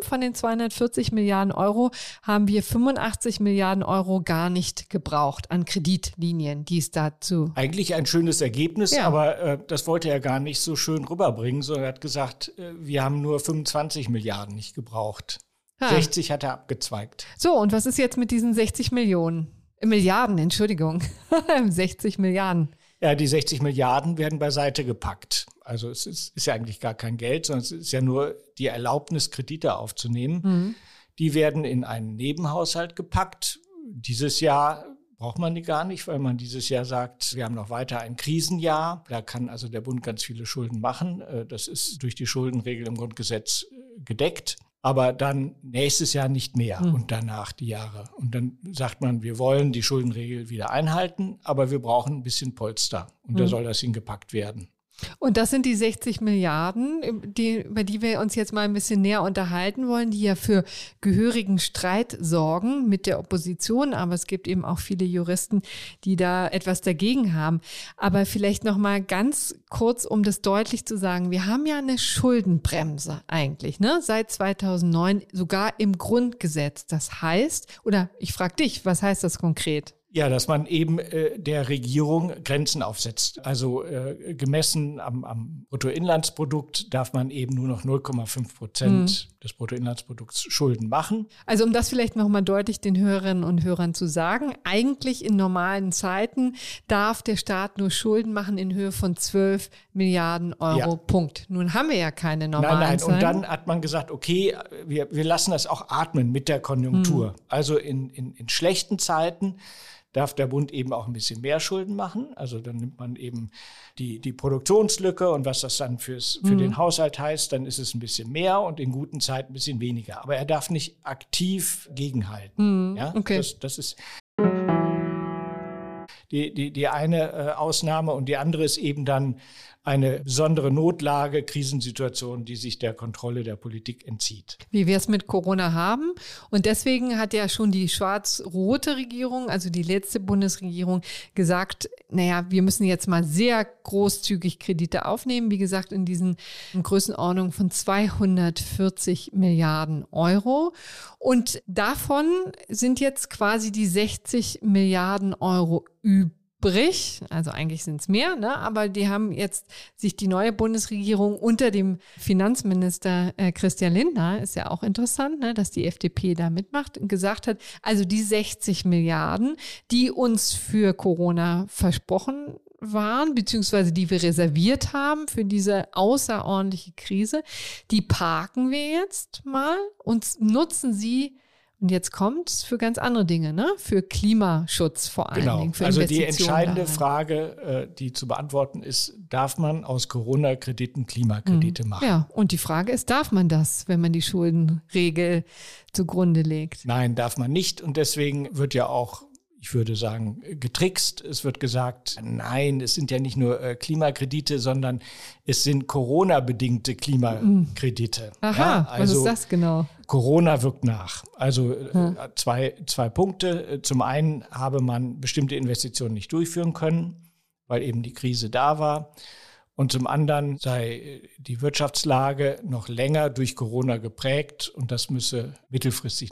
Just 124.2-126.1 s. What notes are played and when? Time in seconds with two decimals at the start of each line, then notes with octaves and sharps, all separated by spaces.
124.38 G#3
124.44 F#3
124.68 E3